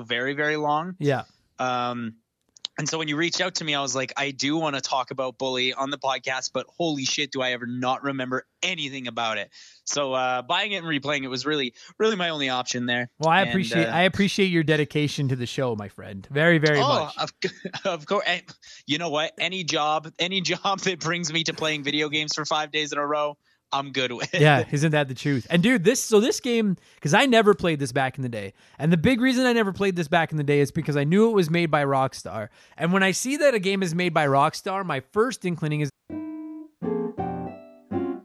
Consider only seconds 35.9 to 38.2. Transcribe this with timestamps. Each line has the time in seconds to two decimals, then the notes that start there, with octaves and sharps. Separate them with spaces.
36.10 D#4 E4
36.81 F3 A#3 C4 C#4 G#4 A4
37.18 F2 B2 D4 G4 F#5 G5
37.47 E5
37.91 G#3 C4 C#4 F4 F#4